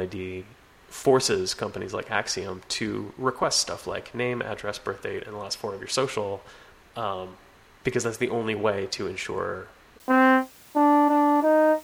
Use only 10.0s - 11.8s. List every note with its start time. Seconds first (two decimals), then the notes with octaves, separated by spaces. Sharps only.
10.09 C4
10.76 D4
11.09 D4
11.43 D#4